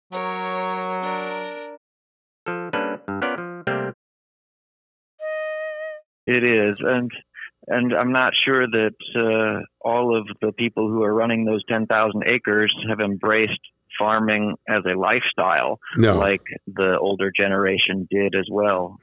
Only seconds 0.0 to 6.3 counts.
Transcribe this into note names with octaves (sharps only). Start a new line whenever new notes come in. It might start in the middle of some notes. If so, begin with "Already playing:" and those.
F#3 A#4 C#5
D4 A#4
F3 A4
G3 A#3 C#4 D4 A4 B4
G2
B3 C#4 F4 A#4 D5
F3
C3 G3 A3 A#3 C4 G4
D#5